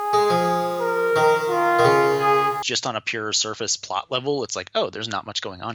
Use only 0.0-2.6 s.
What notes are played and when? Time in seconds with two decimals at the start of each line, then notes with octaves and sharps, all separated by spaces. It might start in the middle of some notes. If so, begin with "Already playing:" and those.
Already playing: G#4
0.13 G#3
0.30 F3
0.81 A#4
1.16 D#3
1.50 F4
1.79 D#3
1.84 C#3
2.19 G#4